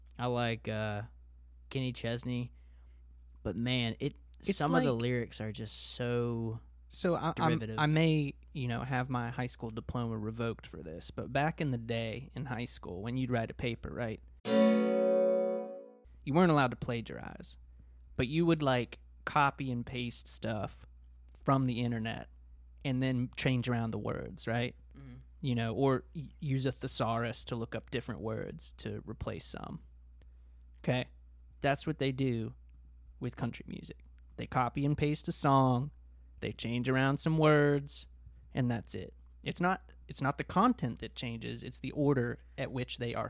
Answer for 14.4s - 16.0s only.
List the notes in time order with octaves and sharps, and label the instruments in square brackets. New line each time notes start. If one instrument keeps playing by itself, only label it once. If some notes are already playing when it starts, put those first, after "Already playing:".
[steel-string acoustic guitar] F#3 A3 B3 C#4 F#4